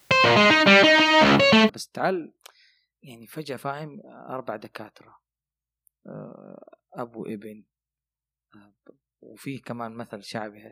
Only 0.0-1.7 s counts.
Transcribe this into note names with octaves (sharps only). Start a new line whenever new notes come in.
C5
A#2
G#3
D#4
G3
D#4
D#4
C#2
C#5
A3